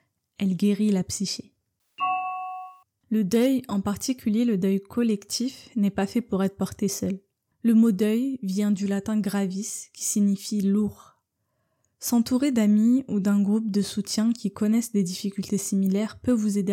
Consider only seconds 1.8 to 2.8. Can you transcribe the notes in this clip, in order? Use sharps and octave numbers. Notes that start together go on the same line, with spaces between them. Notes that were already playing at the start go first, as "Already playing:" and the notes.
F#5 C#6 E7 F7